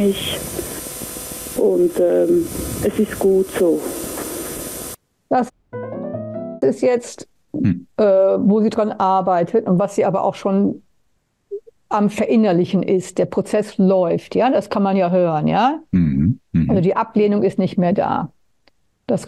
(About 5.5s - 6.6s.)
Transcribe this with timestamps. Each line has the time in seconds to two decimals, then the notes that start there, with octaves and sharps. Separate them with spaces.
5.72 A2 B4
5.83 C5
5.92 F3 G#3 B3 C#5
6.03 D5
6.13 A2 D#5
6.34 F3 G#3 B3 E5